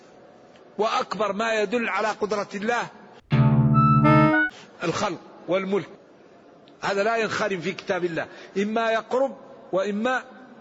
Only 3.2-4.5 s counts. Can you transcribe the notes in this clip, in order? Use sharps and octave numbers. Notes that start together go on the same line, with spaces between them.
D2 C3
E6
D#4 A4
F#5